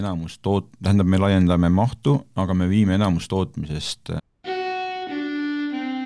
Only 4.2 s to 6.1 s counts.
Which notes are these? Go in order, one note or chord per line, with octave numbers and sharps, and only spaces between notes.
F#4
D4
C4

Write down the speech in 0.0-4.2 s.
enamus toot-, tähendab, me laiendame mahtu, aga me viime enamus tootmisest